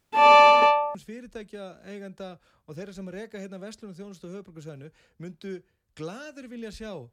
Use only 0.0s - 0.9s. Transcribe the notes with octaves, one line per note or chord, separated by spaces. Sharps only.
D5 A5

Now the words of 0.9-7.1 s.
þess fyrirtækja eiganda og þeirra sem reyka hérna vestlunum þjónustu og höfbrukarsvæðinu myndu gladur vilja sjá